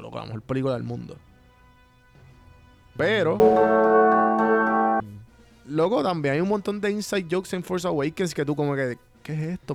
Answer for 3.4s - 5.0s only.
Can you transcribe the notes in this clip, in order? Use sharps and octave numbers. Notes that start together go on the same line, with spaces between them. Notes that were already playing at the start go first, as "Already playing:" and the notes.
Already playing: A2 F#3
A3
F#4
G4
A3
G4